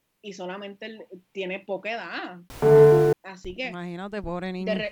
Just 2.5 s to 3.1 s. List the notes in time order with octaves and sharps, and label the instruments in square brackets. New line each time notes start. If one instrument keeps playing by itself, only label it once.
[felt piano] D3 [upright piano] A3
[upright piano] F4